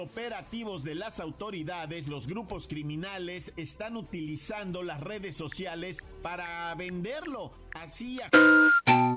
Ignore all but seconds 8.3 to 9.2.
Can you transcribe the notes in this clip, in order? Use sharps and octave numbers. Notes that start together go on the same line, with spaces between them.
D#4 B4 C5 F6
B2 G5 A5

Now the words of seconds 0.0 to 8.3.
operativos de las autoridades, los grupos criminales están utilizando las redes sociales para venderlo. Así a